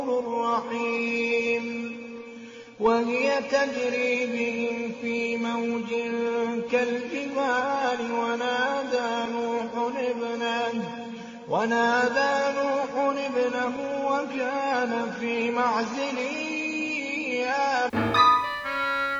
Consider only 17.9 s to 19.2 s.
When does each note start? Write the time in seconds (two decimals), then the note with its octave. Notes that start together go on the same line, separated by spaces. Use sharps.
17.93 A1 D#2 A2
18.14 B5 D6 D#6 A6 B6
18.43 D5
18.65 C#4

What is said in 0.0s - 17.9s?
رَّحِيمٌ وَهِيَ تَجْرِي بِهِمْ فِي مَوْجٍ كَالْجِبَالِ وَنَادَىٰ نُوحٌ ابْنَهُ وَكَانَ فِي مَعْزِلٍ.